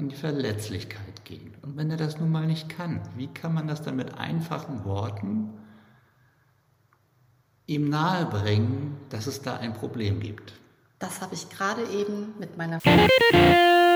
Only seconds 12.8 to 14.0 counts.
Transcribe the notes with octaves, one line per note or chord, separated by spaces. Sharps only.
F2 D3 F3 D4
G#4
C5
A#4
F2 D3 F3 F4